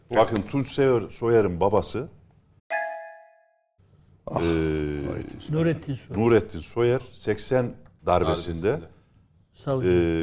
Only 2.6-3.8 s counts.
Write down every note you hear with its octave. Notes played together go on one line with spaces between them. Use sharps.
E5 F5 G#5 G#6 A6